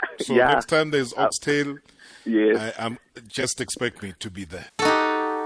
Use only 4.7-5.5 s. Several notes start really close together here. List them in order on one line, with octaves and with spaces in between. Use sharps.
A4 F#4 D#4 G4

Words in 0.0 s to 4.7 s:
So Yeah. next time there's oxtail, Yes. I, I'm just expect me to be there.